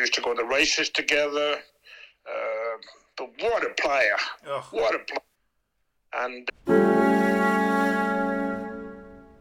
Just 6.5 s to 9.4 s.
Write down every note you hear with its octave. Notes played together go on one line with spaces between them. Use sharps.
G3 A3 C#4 F4